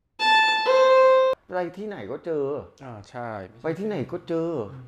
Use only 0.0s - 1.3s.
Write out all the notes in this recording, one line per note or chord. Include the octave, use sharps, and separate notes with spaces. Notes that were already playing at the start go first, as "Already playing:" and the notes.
A5
C5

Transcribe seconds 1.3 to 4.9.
ไปที่ไหนก็เจออ่าใช่ไปที่ไหนก็เจอ